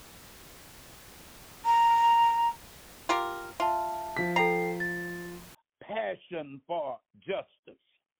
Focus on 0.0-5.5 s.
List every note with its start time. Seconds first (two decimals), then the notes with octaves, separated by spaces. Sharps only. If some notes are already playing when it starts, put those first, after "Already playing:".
1.65 A#5
3.09 F4 G4 A#4
3.60 F4 E5 A5
4.17 F3 B6
4.36 A4 G5 A#5 C7
4.80 A6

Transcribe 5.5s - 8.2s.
passion for justice.